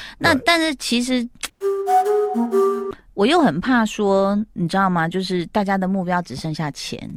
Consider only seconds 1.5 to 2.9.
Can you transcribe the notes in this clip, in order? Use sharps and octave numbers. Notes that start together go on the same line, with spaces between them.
G4
F#5
G#4
A#3
G4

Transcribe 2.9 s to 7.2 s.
我又很怕说，你知道吗？就是大家的目标只剩下钱。